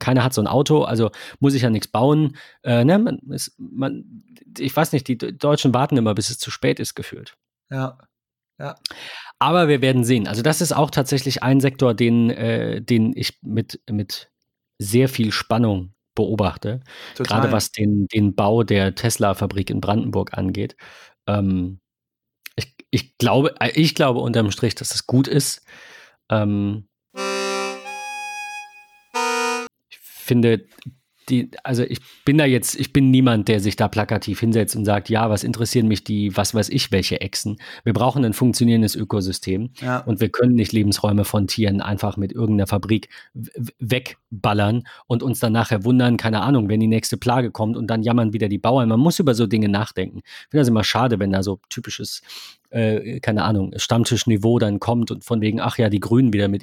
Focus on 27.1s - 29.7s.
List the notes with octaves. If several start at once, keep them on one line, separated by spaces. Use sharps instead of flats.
G3 C4
G#5
B3 A#4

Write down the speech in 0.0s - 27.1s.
Keiner hat so ein Auto, also muss ich ja nichts bauen. Äh, ne, man, ist, man, ich weiß nicht, die Deutschen warten immer, bis es zu spät ist, gefühlt. Ja. Ja. Aber wir werden sehen. Also, das ist auch tatsächlich ein Sektor, den, äh, den ich mit, mit sehr viel Spannung beobachte. Total. Gerade was den, den Bau der Tesla-Fabrik in Brandenburg angeht. Ähm, ich glaube, äh, ich glaube unterm Strich, dass es gut ist. Ähm,